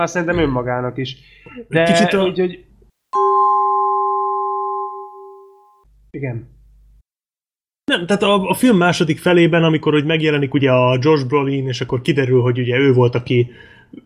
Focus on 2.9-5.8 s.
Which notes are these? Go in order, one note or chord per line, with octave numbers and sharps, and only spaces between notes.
G4 G#5 C6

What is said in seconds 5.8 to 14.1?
Igen. Nem, tehát a, a film második felében, amikor hogy megjelenik ugye a Josh Brolin, és akkor kiderül, hogy ugye ő volt, aki